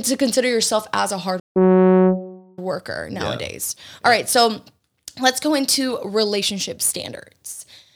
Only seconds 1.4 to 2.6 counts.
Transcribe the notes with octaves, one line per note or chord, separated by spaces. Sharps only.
F#3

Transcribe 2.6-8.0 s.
worker nowadays. All right, so let's go into relationship standards.